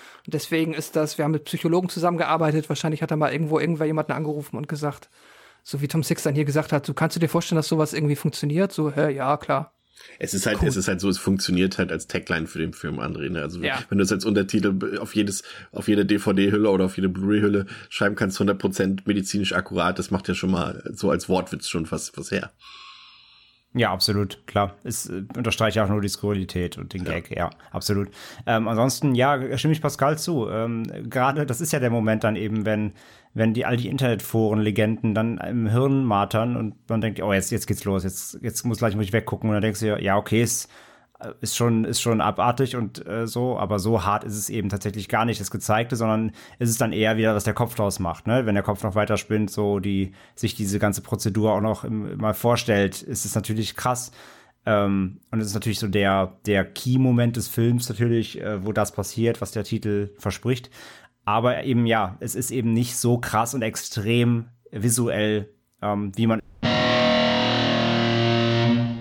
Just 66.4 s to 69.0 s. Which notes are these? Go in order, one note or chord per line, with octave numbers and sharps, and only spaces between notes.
A#2 D#5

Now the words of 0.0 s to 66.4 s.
und deswegen ist das, wir haben mit Psychologen zusammengearbeitet. Wahrscheinlich hat er mal irgendwo irgendwer jemanden angerufen und gesagt, so wie Tom Six dann hier gesagt hat, so kannst du dir vorstellen, dass sowas irgendwie funktioniert? So, hä, ja, klar. Es ist halt, cool. es ist halt so, es funktioniert halt als Tagline für den Film, André. Ne? Also ja. wenn du es als Untertitel auf jedes, auf jede DVD-Hülle oder auf jede Blu-ray-Hülle schreiben kannst, 100% medizinisch akkurat, das macht ja schon mal so als Wortwitz schon was, was her. Ja, absolut, klar. Es äh, unterstreicht auch nur die Skurrilität und den Gag, ja, ja absolut. Ähm, ansonsten, ja, stimme ich Pascal zu. Ähm, Gerade, das ist ja der Moment dann eben, wenn, wenn die all die Internetforen-Legenden dann im Hirn martern und man denkt, oh, jetzt, jetzt geht's los, jetzt, jetzt muss gleich muss ich weggucken und dann denkst du, ja, okay, ist ist schon, ist schon abartig und äh, so, aber so hart ist es eben tatsächlich gar nicht das Gezeigte, sondern ist es dann eher wieder, was der Kopf draus macht, ne? Wenn der Kopf noch weiter spinnt, so die, sich diese ganze Prozedur auch noch im, mal vorstellt, ist es natürlich krass. Ähm, und es ist natürlich so der, der Key-Moment des Films natürlich, äh, wo das passiert, was der Titel verspricht. Aber eben, ja, es ist eben nicht so krass und extrem visuell, ähm, wie man